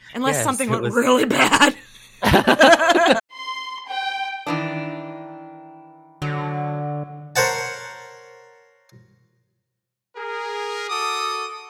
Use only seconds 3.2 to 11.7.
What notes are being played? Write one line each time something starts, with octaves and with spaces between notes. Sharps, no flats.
C6
G5
D#3 E3 D4
D3 F#3
A#4 C5 C#5 F#5 A5
G#4 A#4
F#4 A4 D6 D#6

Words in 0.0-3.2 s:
Unless Yes, something went was- really bad.